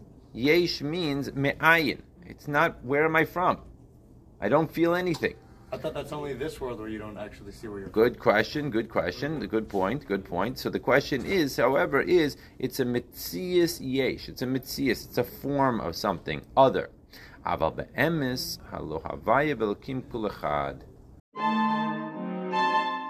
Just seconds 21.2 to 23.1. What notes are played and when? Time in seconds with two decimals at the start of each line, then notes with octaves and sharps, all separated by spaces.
21.37 D#3 A3 D#4 A5 C6
22.14 F#3 C4 D#4
22.53 A5 C6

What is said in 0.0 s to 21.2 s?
Yesh means me'ayin. It's not where am I from? I don't feel anything. I thought that's only this world where you don't actually see where you're Good question, good question, mm-hmm. good point, good point. So the question is, however, is it's a mitzias yesh. It's a mitzias. It's a form of something other. Aval be'emes halo havaya velokim.